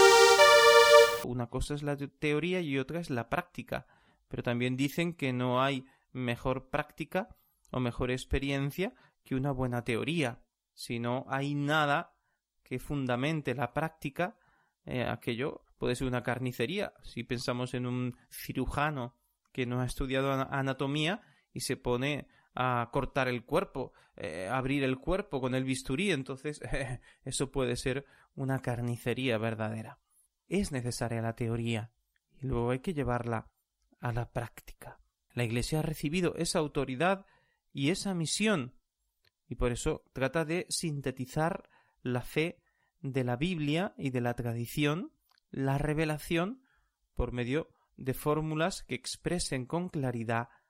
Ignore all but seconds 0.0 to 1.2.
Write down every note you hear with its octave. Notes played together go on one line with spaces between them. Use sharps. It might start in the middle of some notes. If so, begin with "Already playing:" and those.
Already playing: G4 A#4
A#4 D5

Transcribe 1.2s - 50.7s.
Una cosa es la teoría y otra es la práctica. Pero también dicen que no hay mejor práctica o mejor experiencia que una buena teoría. Si no hay nada que fundamente la práctica, eh, aquello puede ser una carnicería. Si pensamos en un cirujano que no ha estudiado anatomía y se pone a cortar el cuerpo, eh, abrir el cuerpo con el bisturí, entonces eso puede ser una carnicería verdadera. Es necesaria la teoría y luego hay que llevarla a la práctica. La Iglesia ha recibido esa autoridad y esa misión y por eso trata de sintetizar la fe de la Biblia y de la tradición, la revelación, por medio de fórmulas que expresen con claridad